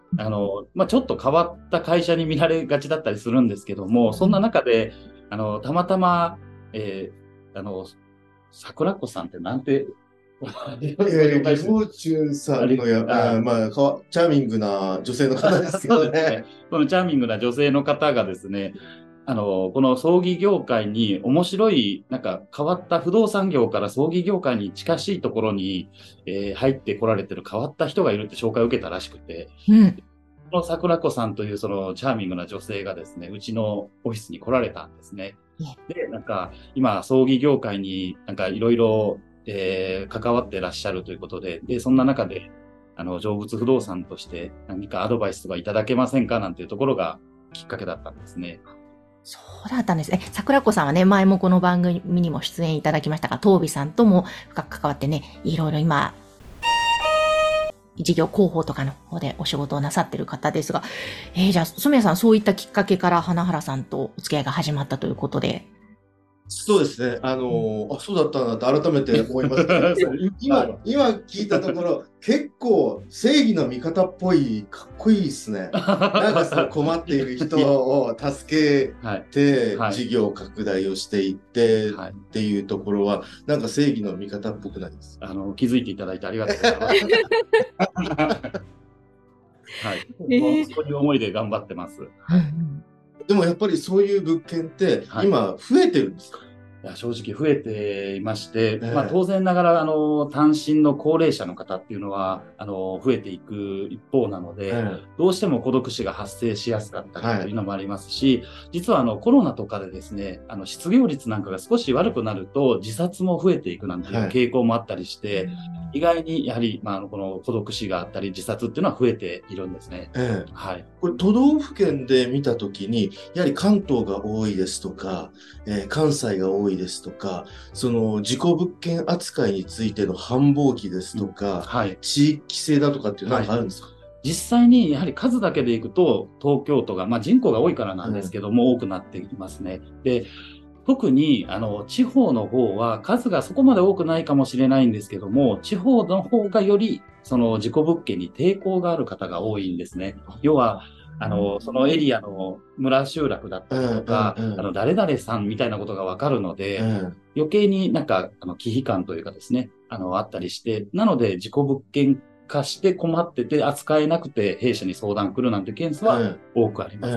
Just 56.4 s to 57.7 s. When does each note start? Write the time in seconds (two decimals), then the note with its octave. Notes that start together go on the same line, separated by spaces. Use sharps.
56.64 A#5
57.03 D#5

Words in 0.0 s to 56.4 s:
あの、まあ、ちょっと変わった会社に見られがちだったりするんですけども、そんな中で、あの、たまたま、えーあの、桜子さんってなんて、えー、リフォーチュンさんのや、あまあかわ、チャーミングな女性の方ですけど ね。このチャーミングな女性の方がですね、あの、この葬儀業界に面白い、なんか変わった不動産業から葬儀業界に近しいところに、えー入ってこられてる変わった人がいるって紹介を受けたらしくて、うん。この桜子さんというそのチャーミングな女性がですね、うちのオフィスに来られたんですね。で、なんか今葬儀業界になんかいろいろえー関わってらっしゃるということで、で、そんな中で、あの、成仏不動産として何かアドバイスとかいただけませんかなんていうところがきっかけだったんですね。そうだったんですね。桜子さんはね、前もこの番組にも出演いただきましたが、東美さんとも深く関わってね、いろいろ今、